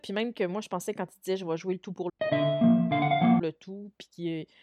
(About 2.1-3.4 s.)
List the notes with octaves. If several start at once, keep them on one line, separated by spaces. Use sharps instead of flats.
D#5
D3 E5
F3 A#3
D3 F5
F#5
F5
F3 A#3 F#5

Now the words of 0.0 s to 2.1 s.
Puis même que moi, je pensais quand il disait je vais jouer le tout pour